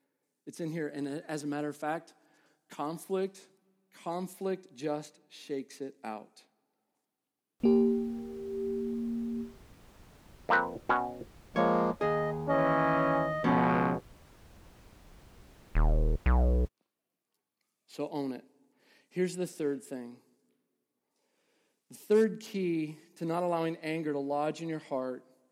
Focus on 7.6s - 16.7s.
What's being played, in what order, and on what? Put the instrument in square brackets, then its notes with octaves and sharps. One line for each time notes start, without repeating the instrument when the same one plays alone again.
[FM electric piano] A#3 G4
[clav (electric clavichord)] F2 A#3 C4 B4
B2 C#4 F#5
[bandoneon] F3 G#3 A#3 [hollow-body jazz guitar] C#5
[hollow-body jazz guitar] D#2 G#4 [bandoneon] D#5
[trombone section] E3 C#4 [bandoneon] D#5
[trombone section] C#2 B2 [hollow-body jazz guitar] F3 B3 C#4
[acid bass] D#1
B1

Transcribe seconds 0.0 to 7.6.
It's in here. And as a matter of fact, conflict, conflict just shakes it out.